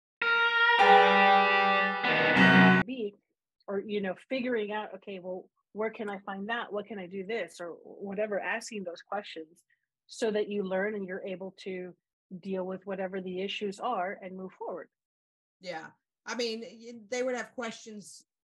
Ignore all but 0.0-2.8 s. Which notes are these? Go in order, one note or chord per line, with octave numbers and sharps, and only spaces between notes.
A#4
G4 G#4 B4 D5 G5
D#3 B3
F#2 C3 F#3